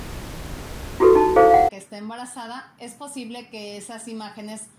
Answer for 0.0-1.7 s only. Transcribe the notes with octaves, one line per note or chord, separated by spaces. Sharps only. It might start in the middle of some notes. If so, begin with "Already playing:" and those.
E4 F#4 G4 A4 B4
D#4 A5
E4 G#4 A4 C5 F5
F5 F#5